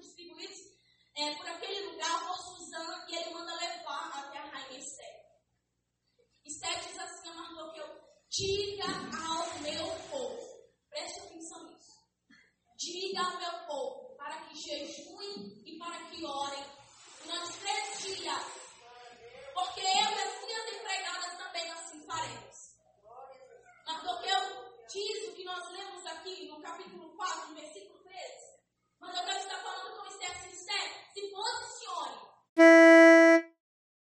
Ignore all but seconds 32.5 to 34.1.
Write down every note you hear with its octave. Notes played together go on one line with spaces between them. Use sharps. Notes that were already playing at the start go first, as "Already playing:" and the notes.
E4